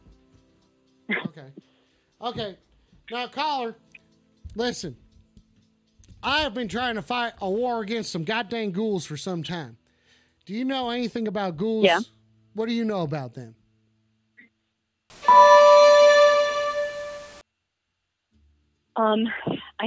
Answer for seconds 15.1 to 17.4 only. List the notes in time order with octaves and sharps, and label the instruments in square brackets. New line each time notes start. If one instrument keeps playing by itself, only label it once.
[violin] D5 [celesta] B5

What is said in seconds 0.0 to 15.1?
Okay. Okay. Now, caller, listen. I have been trying to fight a war against some goddamn ghouls for some time. Do you know anything about ghouls? Yeah. What do you know about them?